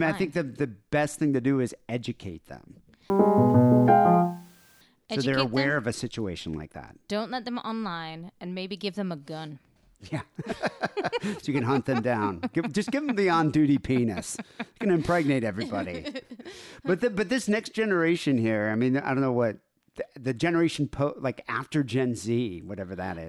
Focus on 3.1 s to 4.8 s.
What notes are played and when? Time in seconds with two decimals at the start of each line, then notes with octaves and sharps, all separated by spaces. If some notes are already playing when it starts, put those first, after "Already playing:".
Already playing: G3
3.19 G#3
3.37 B2
3.54 B2
3.72 G#3
3.88 G#3 F5 G5
4.05 F3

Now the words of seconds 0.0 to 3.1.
I mean, I think the, the best thing to do is educate them.